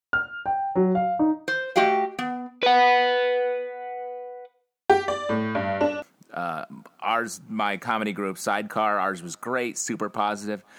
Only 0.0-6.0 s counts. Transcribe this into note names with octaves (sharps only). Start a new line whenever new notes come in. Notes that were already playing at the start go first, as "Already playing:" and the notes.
F6
G5
F#3
F5
D#4
C5
A3 F#4 G4 D#5 F5
B3
B4 F#5
G4
D5
A2
G2
D4